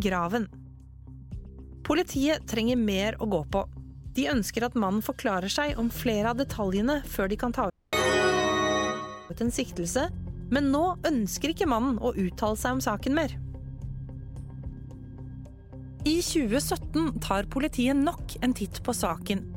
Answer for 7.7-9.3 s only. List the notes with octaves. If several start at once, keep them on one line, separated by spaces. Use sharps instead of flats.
D2 G#2 F#4 D#5 D#6 B6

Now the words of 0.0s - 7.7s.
graven. Politiet trenger mer å gå på. De ønsker at mannen forklarer seg om flere av detaljene før de kan ta